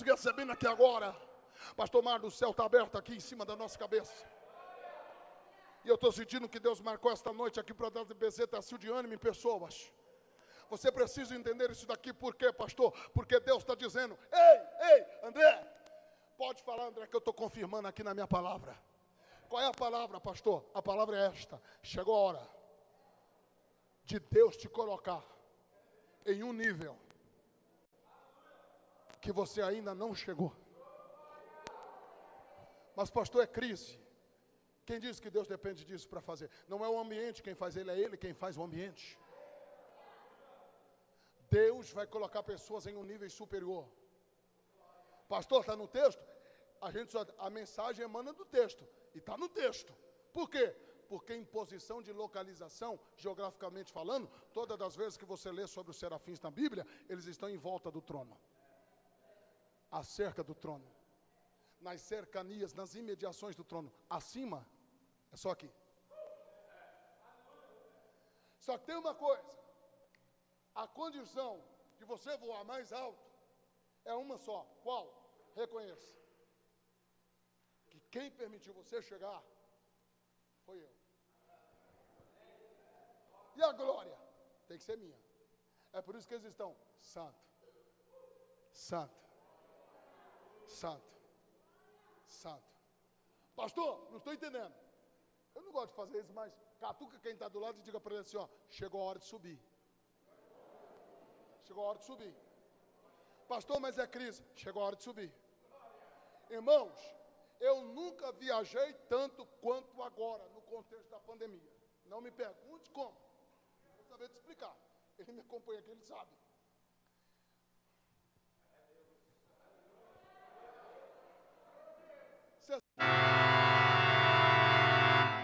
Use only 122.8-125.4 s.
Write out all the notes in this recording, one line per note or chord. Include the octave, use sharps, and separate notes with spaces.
A2 C3 E4 F#4 E5 F5